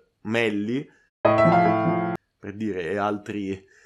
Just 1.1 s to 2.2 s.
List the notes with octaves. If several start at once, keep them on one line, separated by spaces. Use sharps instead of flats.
A2 D#5
E5
F3
F5
A2
F3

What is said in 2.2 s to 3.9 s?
per dire, e altri